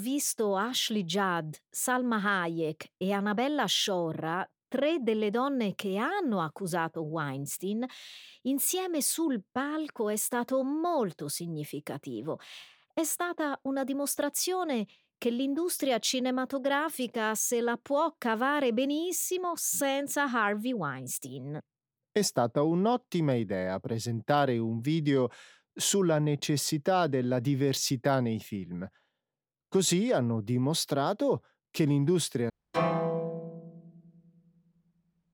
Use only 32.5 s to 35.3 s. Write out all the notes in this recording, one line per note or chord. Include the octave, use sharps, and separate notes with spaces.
E3 F3 G3 A3 B3 G4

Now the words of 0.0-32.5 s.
visto Ashley Judd, Salma Hayek e Annabella Sciorra, tre delle donne che hanno accusato Weinstein, insieme sul palco è stato molto significativo. È stata una dimostrazione che l'industria cinematografica se la può cavare benissimo senza Harvey Weinstein. È stata un'ottima idea presentare un video sulla necessità della diversità nei film. Così hanno dimostrato che l'industria